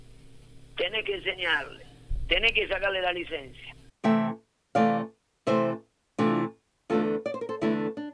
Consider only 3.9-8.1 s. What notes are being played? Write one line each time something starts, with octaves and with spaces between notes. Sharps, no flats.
C3 E3 A3 E5 G5
C3 E3 A3 D5 F5
C3 E3 A3 C5 E5
C3 E3 A3 D4 F4
E2 D3 A3 D4 F4 A4
D5
C5
A#4
A4 C5
E2 D3 A3 D4 E4
D4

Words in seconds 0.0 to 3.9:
Tenés que enseñarle. Tenés que sacarle la licencia.